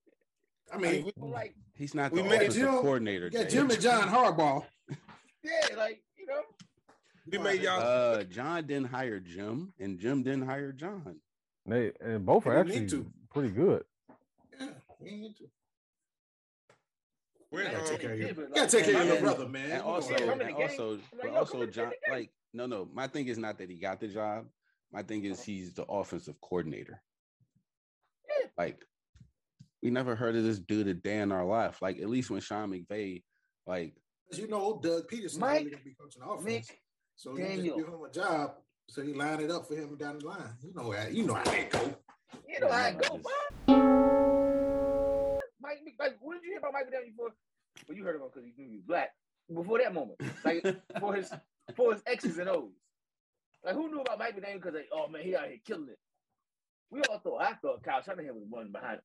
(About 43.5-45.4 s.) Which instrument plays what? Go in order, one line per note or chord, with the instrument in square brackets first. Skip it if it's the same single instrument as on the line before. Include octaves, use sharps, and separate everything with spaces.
[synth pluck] C4 [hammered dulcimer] C#4 A4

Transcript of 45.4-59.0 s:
Mike, like, what did you hear about Mike McDaniel before? Well, you heard of him because he knew he was black. Before that moment, like for his for his X's and O's. Like who knew about Mike McDaniel because they, oh man, he out here killing it. We all thought I thought Kyle Shanahan was one behind.